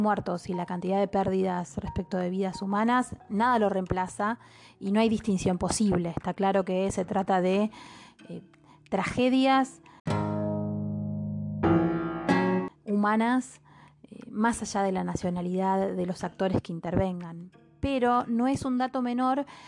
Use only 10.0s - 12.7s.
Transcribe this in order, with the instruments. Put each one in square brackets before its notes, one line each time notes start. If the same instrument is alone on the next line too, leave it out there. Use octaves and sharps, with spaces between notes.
[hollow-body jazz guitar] D#2 G#2
[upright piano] A#1 E3
[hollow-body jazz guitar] A#2 F#3 C#4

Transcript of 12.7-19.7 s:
humanas eh, más allá de la nacionalidad de los actores que intervengan. Pero no es un dato menor